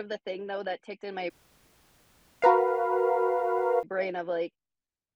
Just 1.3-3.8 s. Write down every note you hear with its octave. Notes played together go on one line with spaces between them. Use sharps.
F#4 A#4 B4 F5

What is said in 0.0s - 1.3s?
of the thing though that ticked in my